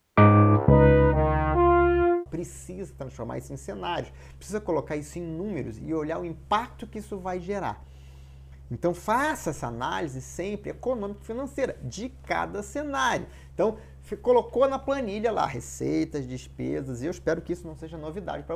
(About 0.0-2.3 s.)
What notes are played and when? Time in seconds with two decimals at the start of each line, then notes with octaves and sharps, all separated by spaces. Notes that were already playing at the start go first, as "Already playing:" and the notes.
0.17 C#2 G#2 D#4 D6
0.68 C#2 D#4 B4
1.13 D#3
1.55 F4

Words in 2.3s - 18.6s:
Precisa transformar isso em cenários, precisa colocar isso em números e olhar o impacto que isso vai gerar. Então faça essa análise sempre econômico-financeira de cada cenário. Então colocou na planilha lá receitas, despesas e eu espero que isso não seja novidade para